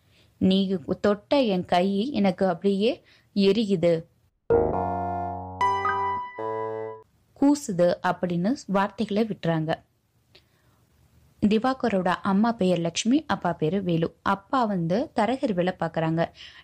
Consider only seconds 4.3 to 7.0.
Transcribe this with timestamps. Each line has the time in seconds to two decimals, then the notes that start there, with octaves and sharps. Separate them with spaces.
4.50 G#1 D#2 E4 A#4
4.73 F#2 F4
5.61 G4 B5
5.85 D#6 G6
6.38 A2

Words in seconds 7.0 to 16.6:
கூசுது அப்படின்னு வார்த்தைகளை விட்டுறாங்க. திவாகரோட அம்மா பெயர் லக்ஷ்மி அப்பா பேரு வேலு. அப்பா வந்து தரகர் வேலை பார்க்குறாங்க